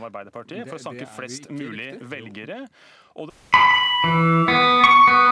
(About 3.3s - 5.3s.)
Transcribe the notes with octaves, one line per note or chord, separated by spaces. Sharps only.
B5
B5
E3
B3
C#6
B3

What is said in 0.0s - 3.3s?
om Arbeiderpartiet for å sanke flest mulig velgere. Og